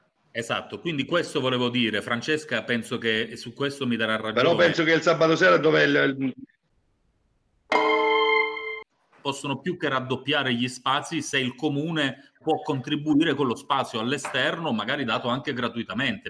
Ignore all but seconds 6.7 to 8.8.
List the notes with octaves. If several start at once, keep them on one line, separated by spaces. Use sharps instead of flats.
D#3 A4 B5 C6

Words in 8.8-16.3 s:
possono più che raddoppiare gli spazi se il comune può contribuire con lo spazio all'esterno, magari dato anche gratuitamente.